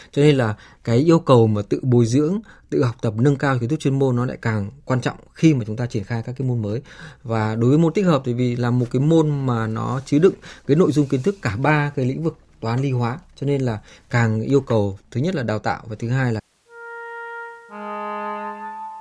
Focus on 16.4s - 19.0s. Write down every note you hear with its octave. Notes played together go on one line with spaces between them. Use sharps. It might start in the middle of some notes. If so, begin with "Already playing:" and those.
A#4
G#3 A5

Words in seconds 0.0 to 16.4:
Cho nên là cái yêu cầu mà tự bồi dưỡng tự học tập nâng cao kiến thức chuyên môn nó lại càng quan trọng khi mà chúng ta triển khai các cái môn mới. Và đối với môn tích hợp thì vì là một cái môn mà nó chứa đựng cái nội dung kiến thức cả ba cái lĩnh vực toán lý hóa. Cho nên là càng yêu cầu thứ nhất là đào tạo và thứ hai là